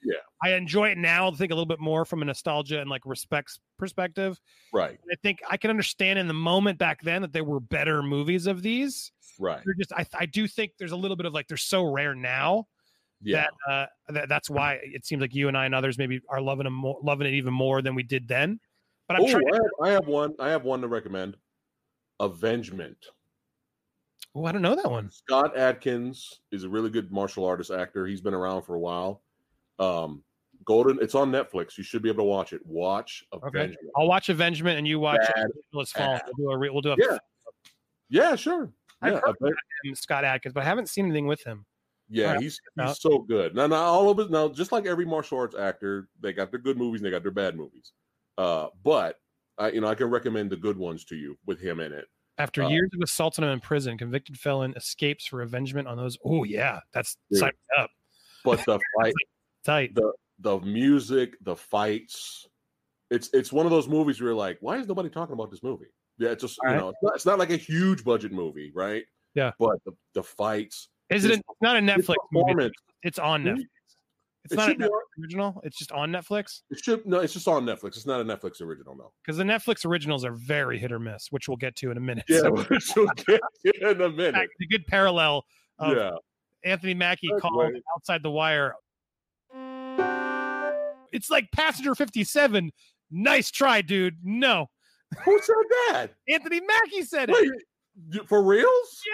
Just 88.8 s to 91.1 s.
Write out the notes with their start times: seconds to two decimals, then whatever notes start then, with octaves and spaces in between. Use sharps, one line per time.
89.52 C4
89.98 D4 F#4 G4 G5
90.60 D5